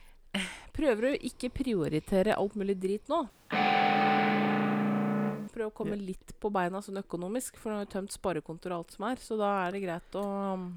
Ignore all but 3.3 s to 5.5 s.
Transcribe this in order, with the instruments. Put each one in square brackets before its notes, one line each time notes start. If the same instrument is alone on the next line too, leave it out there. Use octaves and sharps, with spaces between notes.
[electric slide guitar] D3 G#3 C5 F#5 G5